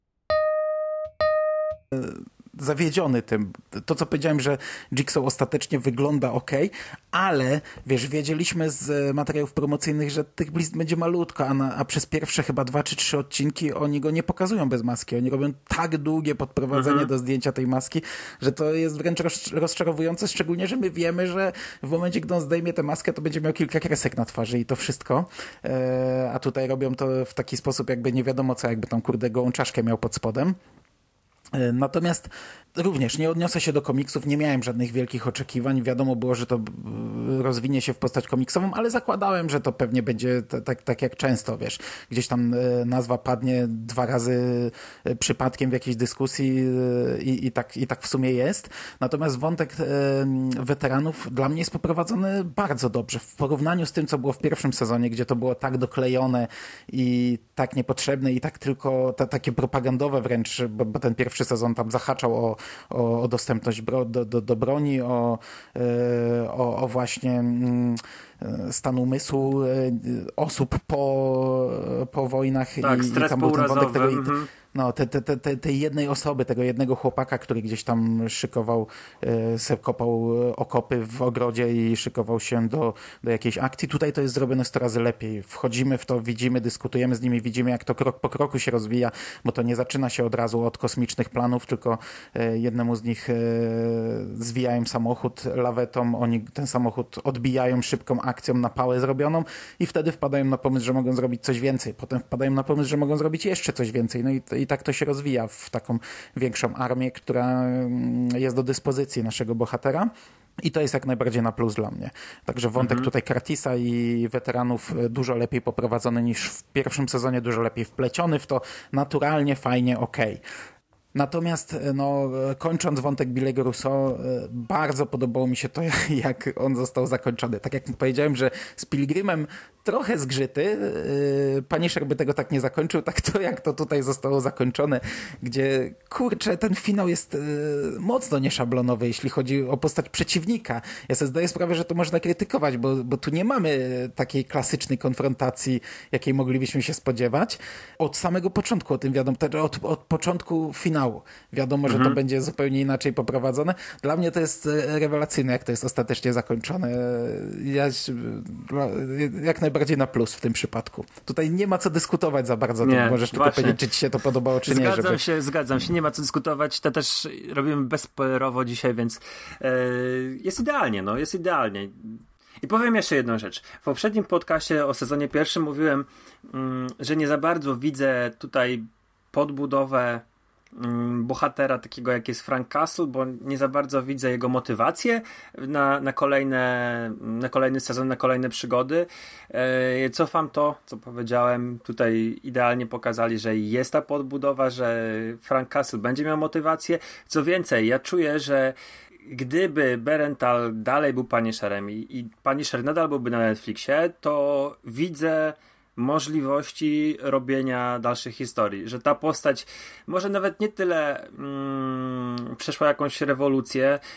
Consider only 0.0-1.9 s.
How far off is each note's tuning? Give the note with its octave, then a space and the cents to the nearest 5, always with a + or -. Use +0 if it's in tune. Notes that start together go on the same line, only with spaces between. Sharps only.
D#5 -10
D#5 -10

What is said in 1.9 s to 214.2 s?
zawiedziony tym. To, co powiedziałem, że Jigsaw ostatecznie wygląda ok, ale wiesz, wiedzieliśmy z materiałów promocyjnych, że tych blizn będzie malutko, a, na, a przez pierwsze chyba dwa czy trzy odcinki oni go nie pokazują bez maski. Oni robią tak długie podprowadzenie mhm. do zdjęcia tej maski, że to jest wręcz rozczarowujące, szczególnie, że my wiemy, że w momencie, gdy on zdejmie tę maskę, to będzie miał kilka kresek na twarzy i to wszystko. E, a tutaj robią to w taki sposób, jakby nie wiadomo co, jakby tą kurde gołą czaszkę miał pod spodem. E, natomiast Również nie odniosę się do komiksów, nie miałem żadnych wielkich oczekiwań. Wiadomo było, że to rozwinie się w postać komiksową, ale zakładałem, że to pewnie będzie tak, tak jak często, wiesz. Gdzieś tam e, nazwa padnie dwa razy przypadkiem w jakiejś dyskusji i, i, tak, i tak w sumie jest. Natomiast wątek weteranów dla mnie jest poprowadzony bardzo dobrze. W porównaniu z tym, co było w pierwszym sezonie, gdzie to było tak doklejone i tak niepotrzebne i tak tylko ta, takie propagandowe wręcz, bo, bo ten pierwszy sezon tam zahaczał o o, o dostępność bro, do, do, do, broni, o, e, o, o właśnie mm, stan umysłu e, osób po, po wojnach tak, i, i tam był ten wątek tego. Mhm no, te, te, te, tej jednej osoby, tego jednego chłopaka, który gdzieś tam szykował, e, se kopał okopy w ogrodzie i szykował się do, do jakiejś akcji. Tutaj to jest zrobione 100 razy lepiej. Wchodzimy w to, widzimy, dyskutujemy z nimi, widzimy jak to krok po kroku się rozwija, bo to nie zaczyna się od razu od kosmicznych planów, tylko e, jednemu z nich e, zwijają samochód lawetą, oni ten samochód odbijają szybką akcją na pałę zrobioną i wtedy wpadają na pomysł, że mogą zrobić coś więcej. Potem wpadają na pomysł, że mogą zrobić jeszcze coś więcej. No i, i tak to się rozwija w taką większą armię, która mm, jest do dyspozycji naszego bohatera. I to jest jak najbardziej na plus dla mnie. Także wątek mhm. tutaj Curtisa i weteranów e, dużo lepiej poprowadzony niż w pierwszym sezonie, dużo lepiej wpleciony w to, naturalnie, fajnie, okej. Okay. Natomiast, e, no, kończąc wątek Billego Russo, e, bardzo podobało mi się to, jak on został zakończony. Tak jak powiedziałem, że z Pilgrimem trochę zgrzyty. E, Punisher by tego tak nie zakończył, tak to jak to tutaj zostało zakończone, gdzie kurczę, ten finał jest mocno nieszablonowy, jeśli chodzi o postać przeciwnika. Ja sobie zdaję sprawę, że to można krytykować, bo, bo tu nie mamy takiej klasycznej konfrontacji, jakiej moglibyśmy się spodziewać. Od samego początku o tym wiadomo, od, od początku finału finału. Wiadomo, że mhm. to będzie zupełnie inaczej poprowadzone. Dla mnie to jest e, rewelacyjne, jak to jest ostatecznie zakończone. Ja, jak najbardziej na plus w tym przypadku. Tutaj nie ma co dyskutować za bardzo. Nie, możesz tylko powiedzieć, czy ci się to podobało, czy zgadzam nie. Zgadzam żeby... się, zgadzam się. Nie ma co dyskutować. To też robimy bezpolerowo dzisiaj, więc yy, jest idealnie, no, jest idealnie. I powiem jeszcze jedną rzecz. W poprzednim podcaście o sezonie pierwszym mówiłem, mm, że nie za bardzo widzę tutaj podbudowę bohatera takiego jak jest Frank Castle, bo nie za bardzo widzę jego motywację na, na, kolejne, na kolejny sezon, na kolejne przygody. E, cofam to, co powiedziałem. Tutaj idealnie pokazali, że jest ta podbudowa, że Frank Castle będzie miał motywację. Co więcej, ja czuję, że gdyby Berental dalej był Punisherem i, i Punisher nadal byłby na Netflixie, to widzę możliwości robienia dalszych historii. Że ta postać może nawet nie tyle mm, przeszła jakąś rewolucję,